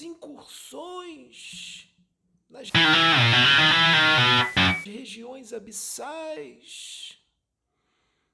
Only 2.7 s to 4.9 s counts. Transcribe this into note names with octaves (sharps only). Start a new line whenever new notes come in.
E3
D#3
E3
A#2
B2
C#3
D#3
E3
D#3
B2
F#2